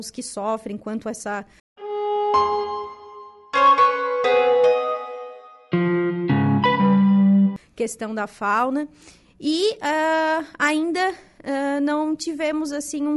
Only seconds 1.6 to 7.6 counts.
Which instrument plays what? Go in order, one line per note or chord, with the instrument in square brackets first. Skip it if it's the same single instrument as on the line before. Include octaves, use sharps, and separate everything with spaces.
[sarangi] G#4
[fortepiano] C6
[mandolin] C#4 C5 C#5
B4 C#6
B3 C4 G#4 B4
D#5
[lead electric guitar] F3
G#2 C#3
B4 B5
G3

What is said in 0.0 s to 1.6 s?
os que sofrem quanto a essa